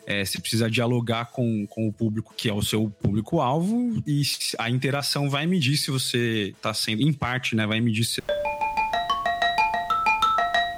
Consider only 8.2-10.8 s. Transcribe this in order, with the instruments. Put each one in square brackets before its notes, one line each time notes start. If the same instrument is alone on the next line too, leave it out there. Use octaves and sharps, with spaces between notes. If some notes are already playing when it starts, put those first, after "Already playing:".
[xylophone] D5
A5
A5
A5
F5
C#6
F5
F5
A5
F5
E6
A5
E6
F5
F5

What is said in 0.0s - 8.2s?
É, você precisa dialogar com, com o público que é o seu público-alvo e a interação vai medir se você está sendo, em parte, né, vai medir se você